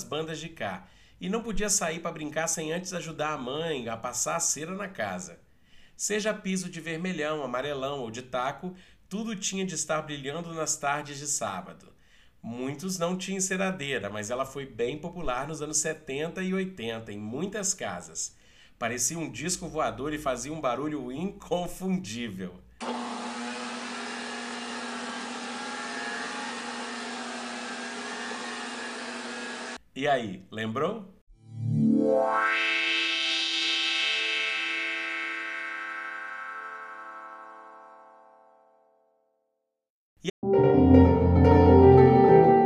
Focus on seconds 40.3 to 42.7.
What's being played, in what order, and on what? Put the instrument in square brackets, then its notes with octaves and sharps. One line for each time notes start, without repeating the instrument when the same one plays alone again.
[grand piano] G3
[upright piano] A#4
[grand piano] D3
[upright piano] A#4
[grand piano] F2
F2
[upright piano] A#4
[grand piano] F2 [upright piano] A4
[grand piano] F2
[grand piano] D3 [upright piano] A4
[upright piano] A#4
[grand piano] F2 [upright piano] A4
[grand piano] G3 [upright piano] A#4
[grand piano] C3 [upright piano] G4
[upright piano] G4
[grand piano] A#3 [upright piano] A4
[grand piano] G3 [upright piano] G4
[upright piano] A4
[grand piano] E3 [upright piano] G4
[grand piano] A#3 [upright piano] G4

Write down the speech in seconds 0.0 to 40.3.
bandas de cá, e não podia sair para brincar sem antes ajudar a mãe a passar a cera na casa. Seja piso de vermelhão, amarelão ou de taco, tudo tinha de estar brilhando nas tardes de sábado. Muitos não tinham enceradeira, mas ela foi bem popular nos anos 70 e 80 em muitas casas. Parecia um disco voador e fazia um barulho inconfundível. E aí, lembrou? E